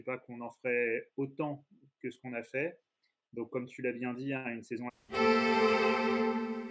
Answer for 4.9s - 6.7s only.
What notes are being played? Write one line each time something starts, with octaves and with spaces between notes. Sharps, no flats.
A3 A#3 G4 A4 C5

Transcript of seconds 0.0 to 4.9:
pas qu'on en ferait autant que ce qu'on a fait. Donc, comme tu l'as bien dit, hein, une saison